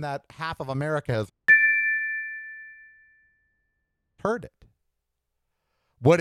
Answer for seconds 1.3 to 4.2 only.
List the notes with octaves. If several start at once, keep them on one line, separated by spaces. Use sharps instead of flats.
A6 D7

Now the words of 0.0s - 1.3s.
that half of America has